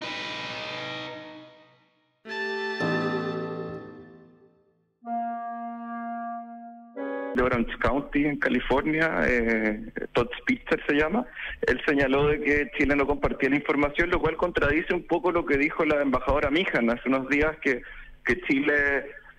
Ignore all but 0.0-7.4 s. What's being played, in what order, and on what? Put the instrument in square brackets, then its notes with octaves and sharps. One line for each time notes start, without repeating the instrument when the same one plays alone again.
[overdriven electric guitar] D#4 B4
[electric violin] A3 A5 [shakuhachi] G4
[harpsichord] A1 [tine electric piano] B3 D#4 A4
[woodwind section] A#3
G3 C#4 G#4 B4 C#5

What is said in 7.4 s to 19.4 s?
de Orange County en California, eh, Todd Spitzer se llama. Él señaló de que Chile no compartía la información, lo cual contradice un poco lo que dijo la embajadora Mijan hace unos días, que, Chile